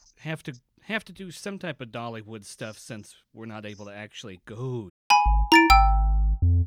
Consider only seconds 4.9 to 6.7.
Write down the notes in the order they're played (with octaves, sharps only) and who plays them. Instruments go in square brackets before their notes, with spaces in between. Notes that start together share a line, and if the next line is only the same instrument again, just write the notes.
[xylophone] G#5 B5
[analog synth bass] G#1
[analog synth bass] E4 [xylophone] A#5 A6 D7
[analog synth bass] G#1 [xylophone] G5 E6
[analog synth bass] F2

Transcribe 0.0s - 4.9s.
have to have to do some type of Dollywood stuff since we're not able to actually go